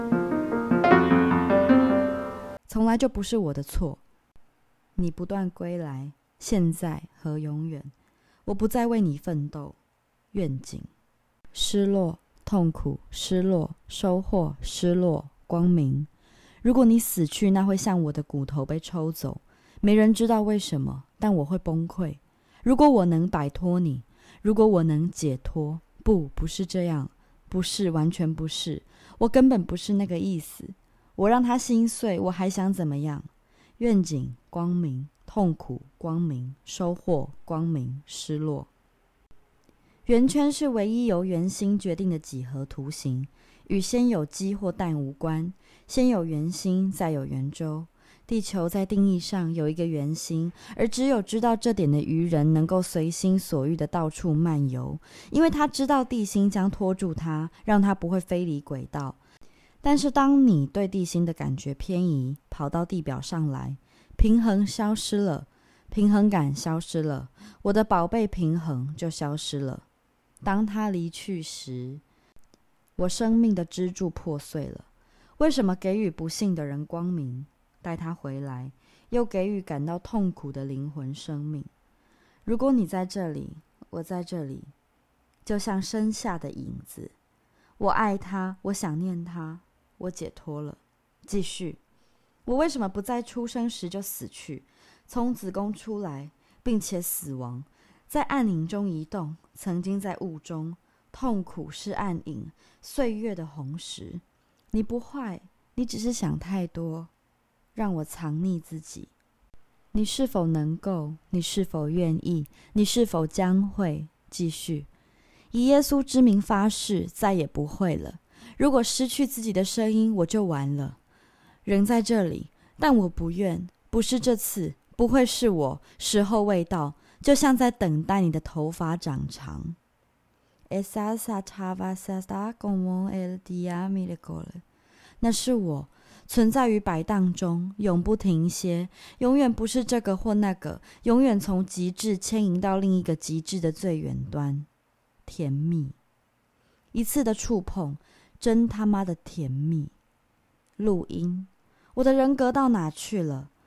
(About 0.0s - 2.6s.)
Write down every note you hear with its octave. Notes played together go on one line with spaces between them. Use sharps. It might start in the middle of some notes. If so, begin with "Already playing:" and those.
Already playing: A#3
F3
D#4
A#3
F3
F4
F2 F#4
F2
F2
G3
C4
G3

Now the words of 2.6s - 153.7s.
从来就不是我的错。你不断归来，现在和永远，我不再为你奋斗。愿景，失落、痛苦、失落、收获、失落、光明。如果你死去，那会像我的骨头被抽走，没人知道为什么，但我会崩溃。如果我能摆脱你，如果我能解脱，不，不是这样，不是，完全不是，我根本不是那个意思。我让他心碎，我还想怎么样？愿景光明，痛苦光明，收获光明，失落。圆圈是唯一由圆心决定的几何图形，与先有鸡或蛋无关。先有圆心，再有圆周。地球在定义上有一个圆心，而只有知道这点的愚人能够随心所欲的到处漫游，因为他知道地心将拖住他，让他不会飞离轨道。但是当你对地心的感觉偏移，跑到地表上来，平衡消失了，平衡感消失了，我的宝贝平衡就消失了。当他离去时，我生命的支柱破碎了。为什么给予不幸的人光明？带他回来，又给予感到痛苦的灵魂生命。如果你在这里，我在这里，就像身下的影子。我爱他，我想念他，我解脱了。继续，我为什么不在出生时就死去，从子宫出来，并且死亡，在暗影中移动，曾经在雾中，痛苦是暗影，岁月的红石。你不坏，你只是想太多。让我藏匿自己。你是否能够？你是否愿意？你是否将会继续？以耶稣之名发誓，再也不会了。如果失去自己的声音，我就完了。人在这里，但我不愿。不是这次，不会是我。时候未到，就像在等待你的头发长长。那是我。存在于摆荡中，永不停歇，永远不是这个或那个，永远从极致牵引到另一个极致的最远端。甜蜜，一次的触碰，真他妈的甜蜜。录音，我的人格到哪去了？